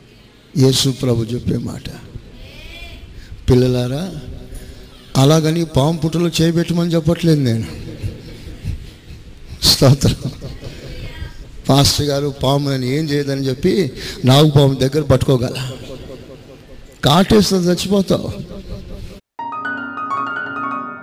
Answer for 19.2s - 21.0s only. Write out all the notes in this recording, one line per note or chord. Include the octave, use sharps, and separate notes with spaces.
A#5
D#6
F#6
F6
D#6
C#6
D#6
F6
F#6
F6
D#6
C#6
D#6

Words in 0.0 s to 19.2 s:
యేసు ప్రభు చెప్పే మాట. పిల్లలారా అలాగని పాము పుట్టలో చేయబెట్టమని చెప్పట్లేదు నేను. స్తోత్రం. పాస్టర్ గారు పాము అని ఏం చేయదని చెప్పి నాగు పాము దగ్గర పట్టుకోగల. కాటేస్తే చచ్చిపోతావు.